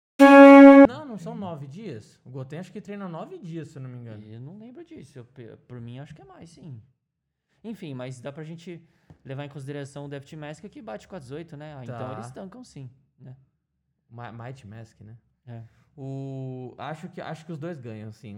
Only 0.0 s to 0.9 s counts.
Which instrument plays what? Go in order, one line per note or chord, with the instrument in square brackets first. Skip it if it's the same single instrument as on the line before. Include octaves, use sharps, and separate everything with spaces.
[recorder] C#4